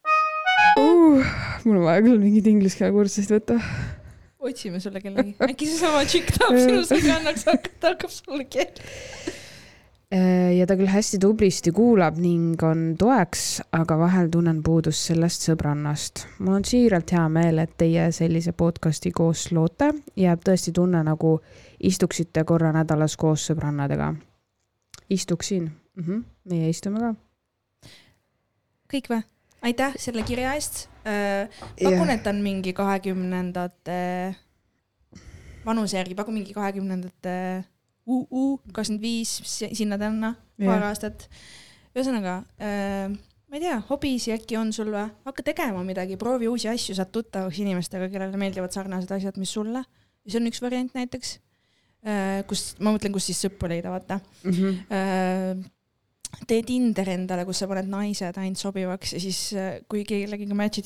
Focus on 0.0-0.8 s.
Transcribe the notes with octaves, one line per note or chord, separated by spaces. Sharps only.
D#5
F#5
G#5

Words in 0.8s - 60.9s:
uh, mul on vaja küll mingit inglise keele kursust võtta. otsime sulle kellegi, äkki seesama tšikk tahab sinu sõbrannaks hakata, hakkab sulle keel. Äh, ja ta küll hästi tublisti kuulab ning on toeks, aga vahel tunnen puudust sellest sõbrannast. mul on siiralt hea meel, et teie sellise podcast'i koos loote. jääb tõesti tunne, nagu istuksite korra nädalas koos sõbrannadega. istuksin mm, -hmm. meie istume ka. kõik või? aitäh selle kirja eest. pakun, et on mingi kahekümnendate vanuse järgi, pakun mingi kahekümnendate UU kakskümmend viis, sinna-tänna, Jah. paar aastat. ühesõnaga äh, ma ei tea, hobisi äkki on sul või, hakka tegema midagi, proovi uusi asju, saad tuttavaks inimestega, kellele meeldivad sarnased asjad, mis sulle. see on üks variant näiteks, kus, ma mõtlen, kus siis sõpru leida, vaata mm. -hmm. tee Tinder endale, kus sa paned naised ainult sobivaks ja siis äh, kui kellegiga match'id,